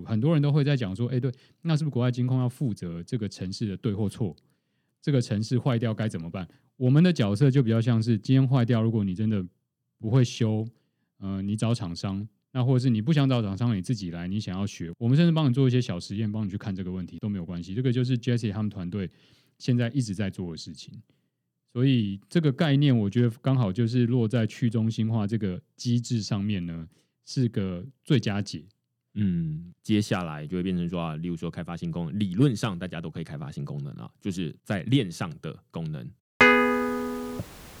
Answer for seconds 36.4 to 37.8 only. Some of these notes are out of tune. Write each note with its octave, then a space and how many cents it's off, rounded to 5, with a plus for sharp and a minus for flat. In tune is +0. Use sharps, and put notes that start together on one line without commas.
B3 +0 G#4 +0